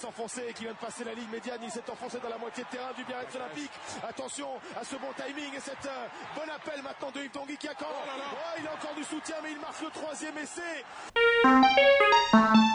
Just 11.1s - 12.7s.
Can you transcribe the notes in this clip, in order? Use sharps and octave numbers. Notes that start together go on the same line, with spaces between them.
A#4
C4
G5
C#5
G#4
A#5
A3
A5